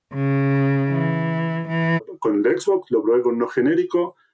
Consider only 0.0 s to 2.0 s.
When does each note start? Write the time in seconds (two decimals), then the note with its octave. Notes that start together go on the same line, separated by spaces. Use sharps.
0.14 C#3
0.90 E3
1.68 E3